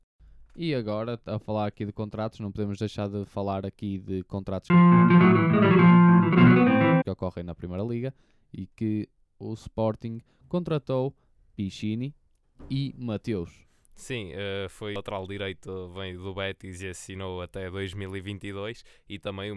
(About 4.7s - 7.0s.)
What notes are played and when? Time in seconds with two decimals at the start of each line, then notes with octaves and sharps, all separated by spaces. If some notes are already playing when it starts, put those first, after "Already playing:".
Already playing: F3
4.92 A#2
5.10 F3
5.20 A2 F#3
5.35 E3
5.50 A2 G#3
5.62 E3 G3
5.71 F#3
5.79 A#2 F3
6.08 A2
6.23 E3
6.32 F#3
6.37 B2 F3
6.47 F#3
6.56 B3
6.66 A2 C4
6.81 E3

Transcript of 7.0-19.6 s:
que ocorrem na Primeira Liga e que o Sporting contratou Pichini e Mateus. Sim, uh, foi lateral direito, vem do Betis e assinou até 2022 e também o